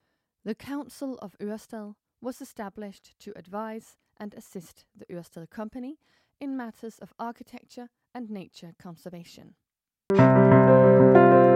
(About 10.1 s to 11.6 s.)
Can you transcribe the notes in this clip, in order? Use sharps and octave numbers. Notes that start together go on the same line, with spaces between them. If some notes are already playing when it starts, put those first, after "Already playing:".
Already playing: G3
C3
G3
C3
C4
G3
C3
F4
C4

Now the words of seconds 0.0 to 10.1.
The Council of Ørestad was established to advise and assist the Ørestad Company in matters of architecture and nature conservation.